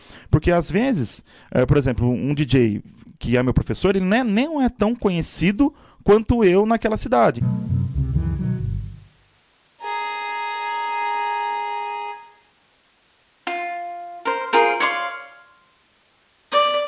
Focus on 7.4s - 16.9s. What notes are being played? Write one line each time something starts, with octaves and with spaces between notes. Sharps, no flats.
B2 F#3 G#3 A3
F#2 C3
C#2 C3
C#2 F#2 D#3 E3
B2 D#3 F#3
G1
G#4 A#5
F4
A#4 C5
F4 G#4 A#4 C5
C#5 D5 F5 C6
D5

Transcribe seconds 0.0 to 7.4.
Porque às vezes, eh, por exemplo, um DJ que é meu professor, ele não é, nem é tão conhecido quanto eu naquela cidade.